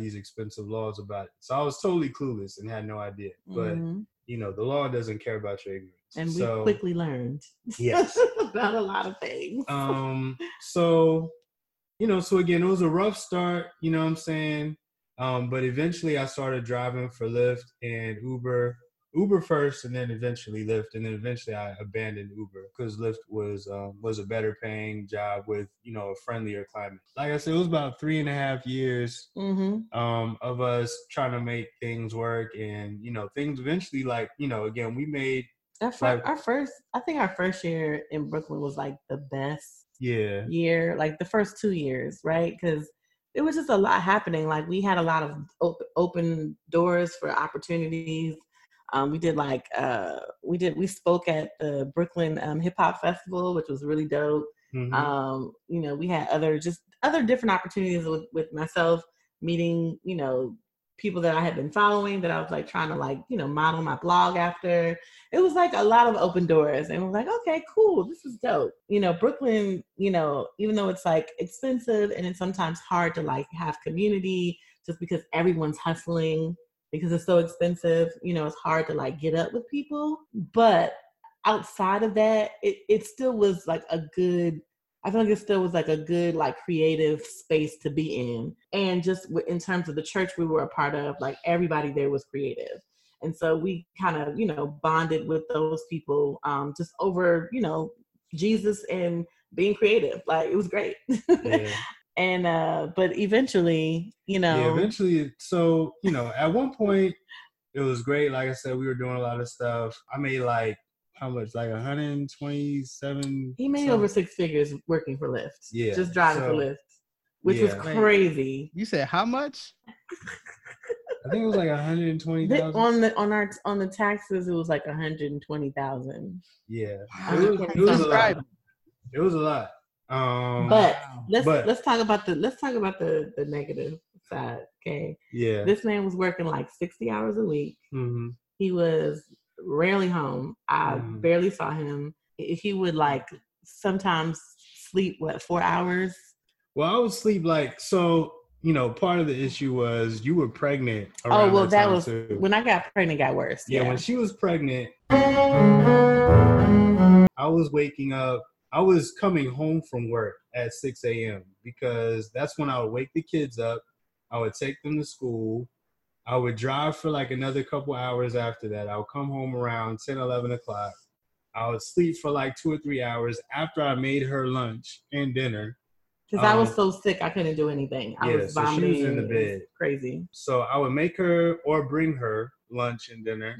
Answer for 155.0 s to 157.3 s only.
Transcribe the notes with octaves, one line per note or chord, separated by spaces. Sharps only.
C#4
D3 G#3
B3
E2 A2
G#3
F#3